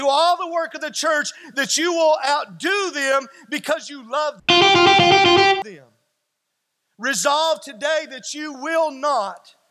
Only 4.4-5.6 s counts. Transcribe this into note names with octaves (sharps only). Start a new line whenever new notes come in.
F4
G4
F4
G4
F4
G4
F4
G4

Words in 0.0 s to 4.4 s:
to all the work of the church, that you will outdo them because you love